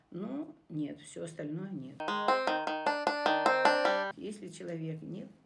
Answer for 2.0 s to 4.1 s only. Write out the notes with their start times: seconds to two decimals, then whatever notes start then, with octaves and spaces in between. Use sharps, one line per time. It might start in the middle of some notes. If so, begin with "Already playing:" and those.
Already playing: D#3
2.08 G#3
2.28 C4
2.47 D#3
2.67 D#3
2.86 D4
3.07 D4
3.26 D#3
3.46 C4
3.65 D4
3.85 G3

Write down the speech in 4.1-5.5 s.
Если человек нет,